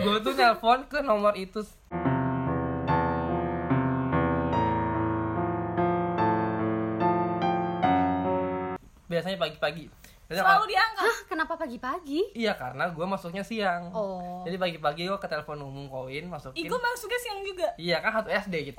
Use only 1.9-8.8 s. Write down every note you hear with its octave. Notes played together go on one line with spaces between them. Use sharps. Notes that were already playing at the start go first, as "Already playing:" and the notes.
Already playing: E2 F3
C3
E2
E2 A5
F3
C3
E2
A2 A#5
A2
F3
F3
A2 A5
A2
F3 A5
F3 G5
F#2 F#5
F#3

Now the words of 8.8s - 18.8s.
biasanya pagi-pagi selalu diangkat Hah, kenapa pagi-pagi? Iya karena gue masuknya siang. Oh. Jadi pagi-pagi gue ke telepon umum koin masukin. Igo masuknya siang juga Iya kan satu SD kita.